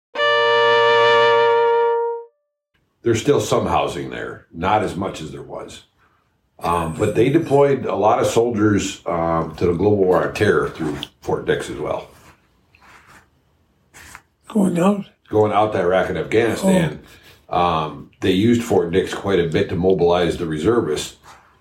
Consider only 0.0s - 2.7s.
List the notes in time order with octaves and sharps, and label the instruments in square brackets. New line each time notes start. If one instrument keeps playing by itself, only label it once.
[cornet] A#4 [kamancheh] D5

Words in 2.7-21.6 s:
There's still some housing there, not as much as there was. Um, but they deployed a lot of soldiers um, to the global war on terror through Fort Dix as well. Going out? Going out to Iraq and Afghanistan, um, they used Fort Dix quite a bit to mobilize the reservists